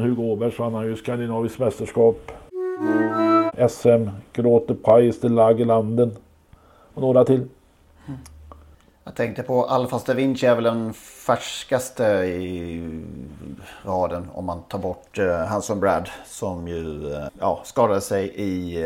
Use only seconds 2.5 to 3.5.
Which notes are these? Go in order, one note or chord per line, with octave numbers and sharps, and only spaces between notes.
F#4
A2 D#4
E4 E6